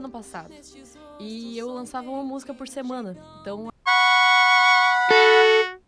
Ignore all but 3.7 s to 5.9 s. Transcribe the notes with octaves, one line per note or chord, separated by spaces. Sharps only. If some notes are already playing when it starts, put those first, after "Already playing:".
F#5 B5 C#6
F#4 A4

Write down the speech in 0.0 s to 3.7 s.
ano passado. E eu lançava uma música por semana. Então